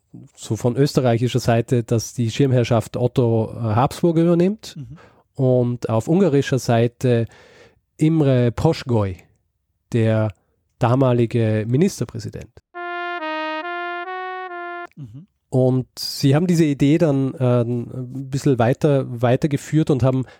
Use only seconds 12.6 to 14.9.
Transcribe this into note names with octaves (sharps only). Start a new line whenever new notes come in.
F4
D#4
F4
F#4
F4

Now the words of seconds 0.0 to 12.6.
so von österreichischer Seite, dass die Schirmherrschaft Otto äh, Habsburg übernimmt mhm. und auf ungarischer Seite Imre Poschgoy, der damalige Ministerpräsident.